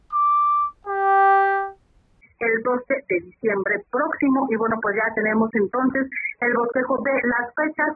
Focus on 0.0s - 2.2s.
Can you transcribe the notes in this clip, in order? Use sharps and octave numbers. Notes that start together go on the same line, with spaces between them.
D6
G4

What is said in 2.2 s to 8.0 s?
el 12 de diciembre próximo. Y bueno pues ya tenemos entonces el bosquejo de las fechas.